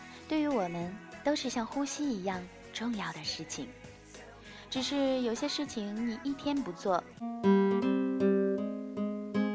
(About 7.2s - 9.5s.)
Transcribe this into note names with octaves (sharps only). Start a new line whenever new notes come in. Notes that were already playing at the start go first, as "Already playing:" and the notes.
Already playing: A#3
G3
A#3
G3 C4
G3
G#3
G#3
G#3 C4